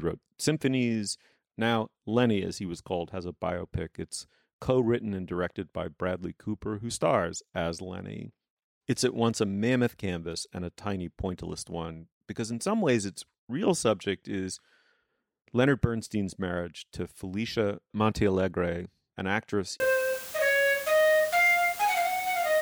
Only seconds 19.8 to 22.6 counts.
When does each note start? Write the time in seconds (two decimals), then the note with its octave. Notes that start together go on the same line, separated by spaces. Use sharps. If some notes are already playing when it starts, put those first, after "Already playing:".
Already playing: C5
20.34 D#5
20.40 C#5
20.86 D#5
21.32 F5
21.79 G#5
21.88 F#5
21.96 F5
22.04 F#5
22.26 F#5
22.35 F5
22.44 D#5